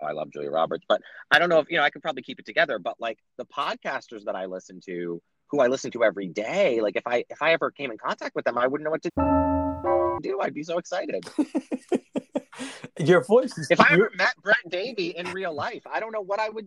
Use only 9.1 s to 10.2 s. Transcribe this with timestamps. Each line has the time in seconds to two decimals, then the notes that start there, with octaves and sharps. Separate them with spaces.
9.17 E2 C#4 D#5 A5 E6
9.84 F4 C#5 D#5 G5 B5 C#6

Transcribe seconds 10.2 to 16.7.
do. I'd be so excited. Your voice is. If I ever met Brett Davy in real life, I don't know what I would